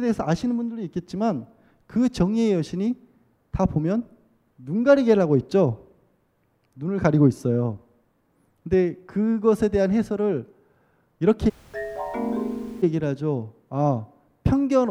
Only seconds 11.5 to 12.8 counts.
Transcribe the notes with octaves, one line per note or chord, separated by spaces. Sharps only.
G#4 E5 A6 A#6
D5 F#5 G5 A#5 C6
A3 B3 D4 F#4 A#4 F5
G4 G#4 C6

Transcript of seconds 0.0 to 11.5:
대해서 아시는 분들도 있겠지만 그 정의의 여신이 다 보면 눈 가리개를 하고 있죠. 눈을 가리고 있어요. 근데 그것에 대한 해설을 이렇게